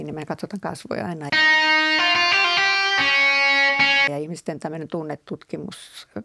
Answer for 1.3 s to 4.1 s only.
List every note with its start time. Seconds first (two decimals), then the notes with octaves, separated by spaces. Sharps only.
1.33 D#4
1.99 F4
2.15 F4
2.32 G4
2.44 F4
2.57 G4
2.98 C#4
3.80 C#4